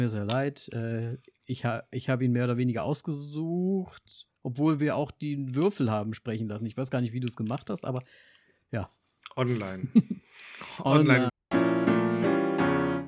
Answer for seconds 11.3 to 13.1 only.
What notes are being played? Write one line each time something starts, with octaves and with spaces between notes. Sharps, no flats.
A#2 F3 C#4 E4
A#2 F3 A3
E3 G3 C#4 F4
E2 C#3 F3 C#4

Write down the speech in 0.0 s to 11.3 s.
mir sehr leid, äh, ich, ich habe ihn mehr oder weniger ausgesucht, obwohl wir auch den Würfel haben sprechen lassen. Ich weiß gar nicht, wie du es gemacht hast, aber ja. Online. Online